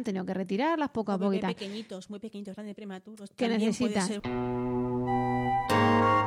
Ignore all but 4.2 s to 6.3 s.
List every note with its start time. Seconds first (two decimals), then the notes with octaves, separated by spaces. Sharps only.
4.25 B2
5.07 G5 B5
5.70 G#2 A#3 C5 C#5 A#5 C6
6.01 A#5 C6 C#6 F6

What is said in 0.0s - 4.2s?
tenido que retirarlas poco a poco y pequeñitos, muy pequeñitos, grandes, prematuros, que necesitan ser